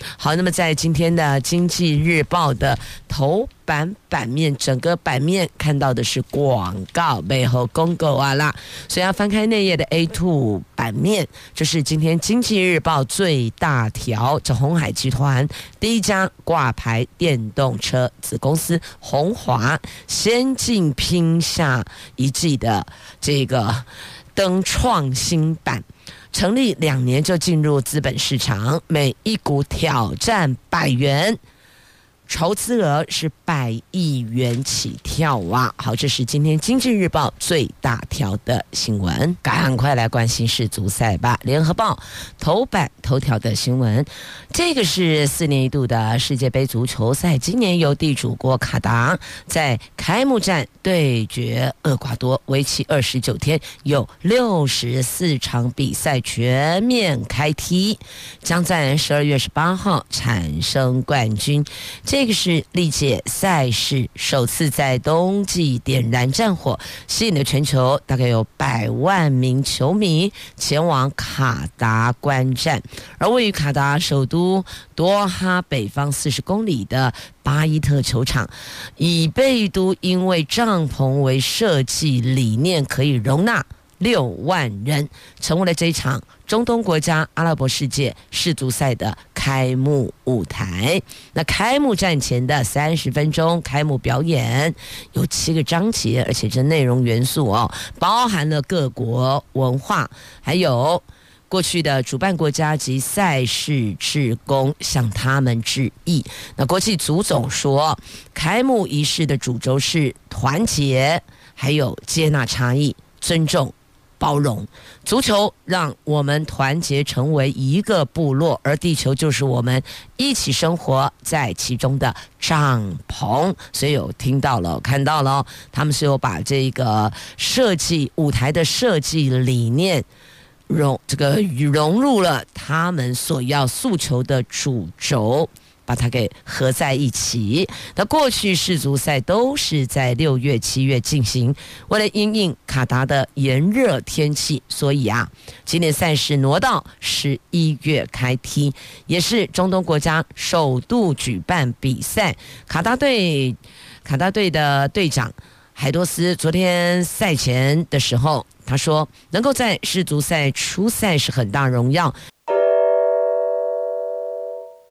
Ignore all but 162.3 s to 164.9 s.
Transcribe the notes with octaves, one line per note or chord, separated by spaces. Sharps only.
G4 B4 D5 E5 A#5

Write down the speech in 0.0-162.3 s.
好，那么在今天的《经济日报》的头版版面，整个版面看到的是广告背后公狗啊啦，所以要翻开内页的 A two 版面，这是今天《经济日报》最大条，这红海集团 第一。家挂牌电动车子公司红华先进拼下一季的这个登创新板，成立两年就进入资本市场，每一股挑战百元。筹资额是百亿元起跳哇！好，这是今天《经济日报》最大条的新闻，赶快来关心世足赛吧。《联合报》头版头条的新闻，这个是四年一度的世界杯足球赛，今年由地主国卡达在开幕战对决厄瓜多，为期二十九天，有六十四场比赛全面开踢，将在十二月十八号产生冠军。这这个是历届赛事首次在冬季点燃战火，吸引了全球大概有百万名球迷前往卡达观战。而位于卡达首都多哈北方四十公里的巴伊特球场，以贝都因为帐篷为设计理念，可以容纳。六万人成为了这一场中东国家阿拉伯世界世足赛的开幕舞台。那开幕战前的三十分钟开幕表演有七个章节，而且这内容元素哦，包含了各国文化，还有过去的主办国家及赛事志工，向他们致意。那国际足总说，开幕仪式的主轴是团结，还有接纳差异，尊重。包容足球，让我们团结成为一个部落，而地球就是我们一起生活在其中的帐篷。所以有听到了，看到了，他们是有把这个设计舞台的设计理念融这个融入了他们所要诉求的主轴。把它给合在一起。那过去世足赛都是在六月、七月进行，为了因应卡达的炎热天气，所以啊，今年赛事挪到十一月开踢，也是中东国家首度举办比赛。卡达队，卡达队的队长海多斯昨天赛前的时候。他说：“能够在世足赛初赛是很大荣耀，